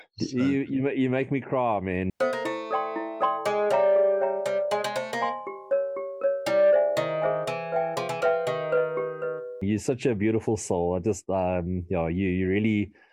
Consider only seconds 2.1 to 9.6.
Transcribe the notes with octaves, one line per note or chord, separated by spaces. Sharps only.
B3 A4 C5 E5
A#3
A3 E4
A4 D5 G5 C6
E4
A4 D5 G5 C6
G#3 G#4
G3 C#5 E5 G5 A#5
G#4
C#5 E5 G5 A#5
G3 C5
G#3 D#5 G#5 C6
G#3
A3 C5
A#3
D#5 G#5 C6
G4
A#4 C#5
G4
A#4 C#5
G3 E4
G#4 C5 E5 G#5
D#3 E4
G#4 C5 E5 G#5
E3 G#4
B4 E5 G5
F3 G#4
E3
F3 B4 E5 G5
D#3 G4
B4 D#5
G4
B4 D#5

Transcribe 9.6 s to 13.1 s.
You're such a beautiful soul. I just um, yeah, you you really